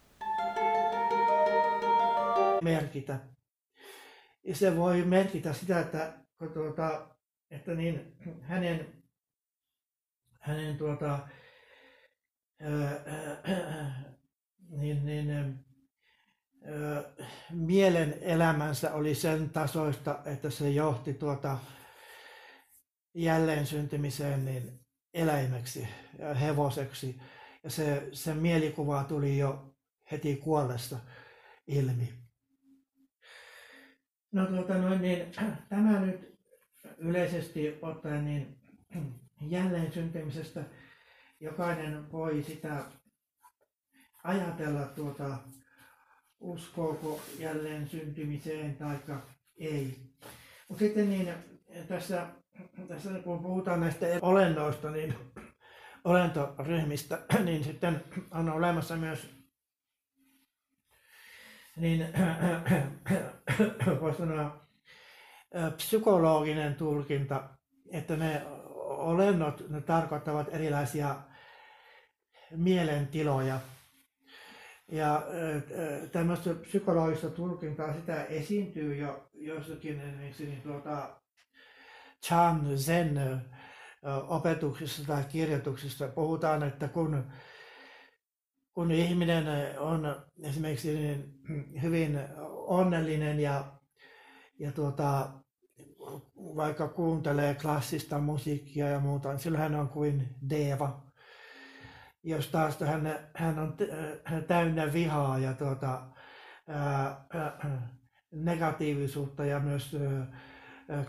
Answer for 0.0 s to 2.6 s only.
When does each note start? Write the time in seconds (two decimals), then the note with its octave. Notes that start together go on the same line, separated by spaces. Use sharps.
0.21 A5
0.38 F5
0.56 A4
0.75 A5
0.92 A#4
1.11 A#4
1.28 D#5
1.46 A#4
1.64 A#4
1.82 A#4
1.99 F5
2.17 D5
2.36 G4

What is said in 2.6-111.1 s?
merkitä? Se voi merkitä sitä, että, tuota, että niin hänen, hänen tuota, niin, niin, mielen elämänsä oli sen tasoista, että se johti tuota, jälleen syntymiseen niin eläimeksi ja hevoseksi. Ja se, se mielikuva tuli jo heti kuollessa ilmi. No tuota noin, niin, tämä nyt yleisesti ottaen niin jälleen syntymisestä jokainen voi sitä ajatella tuota, uskooko jälleen syntymiseen tai ei. Mutta sitten niin tässä tässä kun puhutaan näistä olennoista, niin olentoryhmistä, niin sitten on olemassa myös niin voisi sanoa psykologinen tulkinta, että ne olennot ne tarkoittavat erilaisia mielentiloja. Ja tämmöistä psykologista tulkintaa sitä esiintyy jo jossakin esimerkiksi niin tuota, Chan Zen opetuksissa tai kirjoituksissa puhutaan, että kun, kun ihminen on esimerkiksi niin hyvin onnellinen ja, ja tuota, vaikka kuuntelee klassista musiikkia ja muuta, niin silloin hän on kuin deva. Jos taas hän, hän on täynnä vihaa ja tuota, ää, ää, negatiivisuutta ja myös ää,